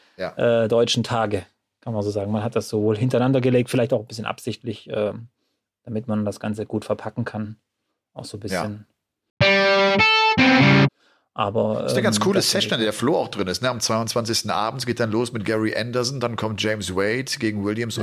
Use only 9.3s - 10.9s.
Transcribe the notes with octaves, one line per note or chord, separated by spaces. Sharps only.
G3
A4
B3 C4
C#3 G3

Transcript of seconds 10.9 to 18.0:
Aber, das ist eine ganz ähm, coole Session, in der Flo auch drin ist. Ne? Am 22. abends geht dann los mit Gary Anderson, dann kommt James Wade gegen Williams ja.